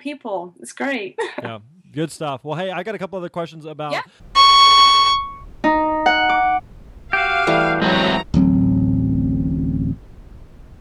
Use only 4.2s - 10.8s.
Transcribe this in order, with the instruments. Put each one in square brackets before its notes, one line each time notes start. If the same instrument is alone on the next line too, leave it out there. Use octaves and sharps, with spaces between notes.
[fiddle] C#6
[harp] D#4
F#5
D6
[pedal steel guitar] F#4 G4 [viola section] F5
[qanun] E3 G3 A3
[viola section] F#3 A#5 [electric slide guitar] G#3 E4 C#5 [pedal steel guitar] C4
[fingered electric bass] D1 A1 F#3 C4